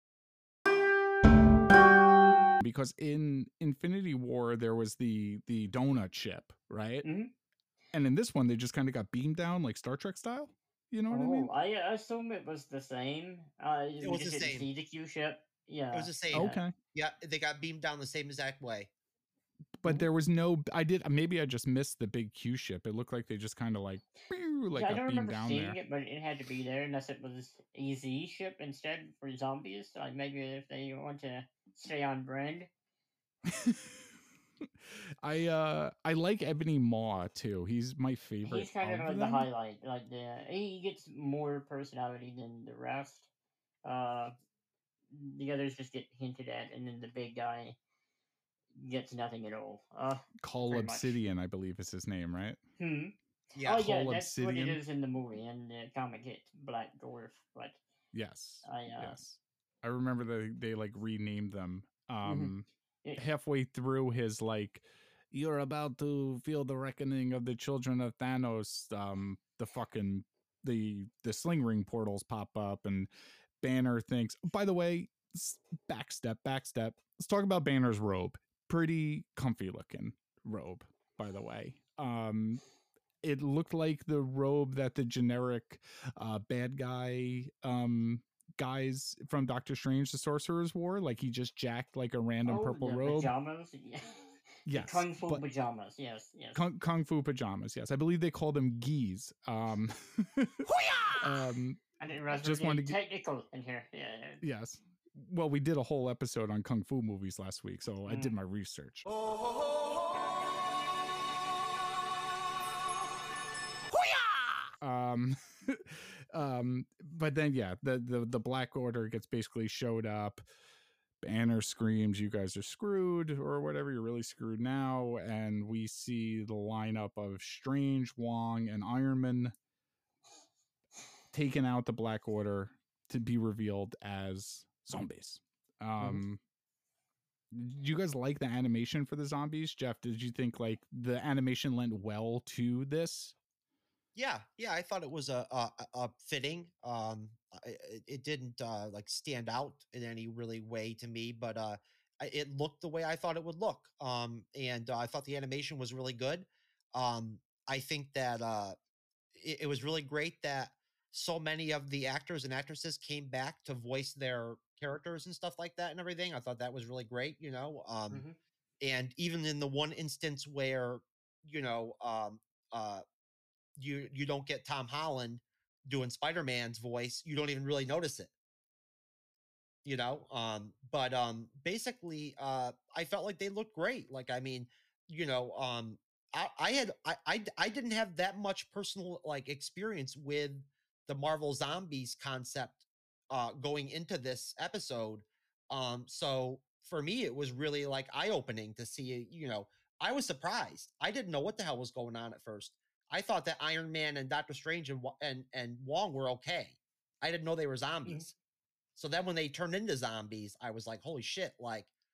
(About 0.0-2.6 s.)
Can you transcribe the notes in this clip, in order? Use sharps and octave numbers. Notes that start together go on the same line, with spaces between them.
G4
G1 C#2 A3
G3 F#4 G5